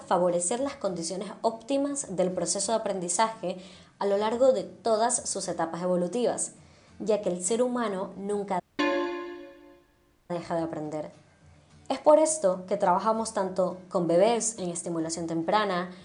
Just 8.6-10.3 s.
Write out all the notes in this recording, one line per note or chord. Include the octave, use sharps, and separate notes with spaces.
D4 F4 C#5